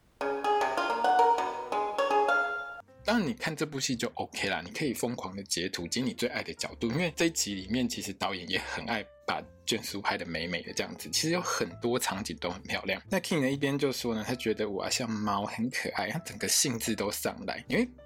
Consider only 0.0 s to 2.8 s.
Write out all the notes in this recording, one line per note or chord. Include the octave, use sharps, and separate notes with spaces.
C#3
G#4
C3
F4
A#3
F#5
A#4
B2
G#3
C#5
G#4
F5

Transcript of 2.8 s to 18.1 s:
当然，你看这部戏就 OK 啦，你可以疯狂的截图，截你最爱的角度，因为这一集里面其实导演也很爱把卷苏拍的美美的这样子，其实有很多场景都很漂亮。那 King 呢一边就说呢，他觉得我像猫，很可爱，他整个兴致都上来，因为